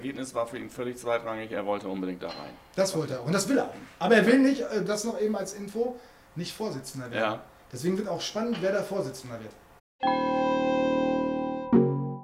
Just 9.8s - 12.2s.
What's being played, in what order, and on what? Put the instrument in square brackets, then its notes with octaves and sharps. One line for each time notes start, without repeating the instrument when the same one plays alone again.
[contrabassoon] D#1 [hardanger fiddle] C5 [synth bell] G5 B5
[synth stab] C#3 F#3 A#3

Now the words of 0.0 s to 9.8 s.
Ergebnis war für ihn völlig zweitrangig. Er wollte unbedingt da rein. Das wollte er auch. Und das will er auch. Aber er will nicht, äh, das noch eben als Info, nicht Vorsitzender werden. Ja. Deswegen wird auch spannend, wer da Vorsitzender wird.